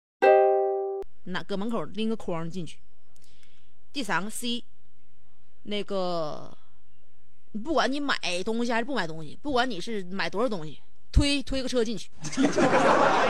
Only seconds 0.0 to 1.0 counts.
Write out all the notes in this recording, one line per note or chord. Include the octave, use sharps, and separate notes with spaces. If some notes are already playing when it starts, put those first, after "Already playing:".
G4 C5 D#5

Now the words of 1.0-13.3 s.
拿搁门口拎个筐进去。第三个 C，那个不管你买东西还是不买东西，不管你是买多少东西，推推个车进去，